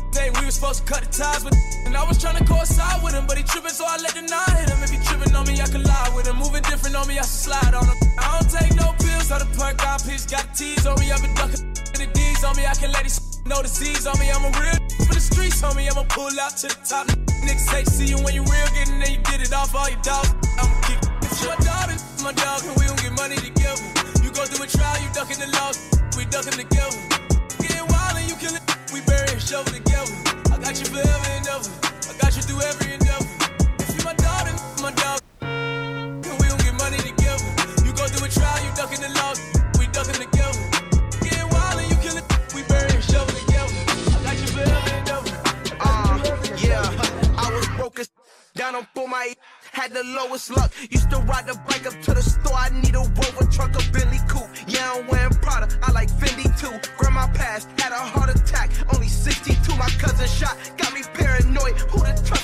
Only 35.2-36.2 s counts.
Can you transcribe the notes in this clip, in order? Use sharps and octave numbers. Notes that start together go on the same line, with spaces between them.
C#3 A#4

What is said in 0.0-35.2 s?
Thing we was supposed to cut the ties with. And I was trying to coincide with him, but he tripping, so I let the nine hit him. If he tripping on me, I can lie with him. Moving different on me, I should slide on him. I don't take no pills, how the perk got pitch, got tease on me. I've been ducking the D's on me, I can let these the Z's on me. I'm a real for the streets, homie. I'ma pull out to the top. Niggas say see you when you real, getting there, you get it off all your dogs. I'ma kick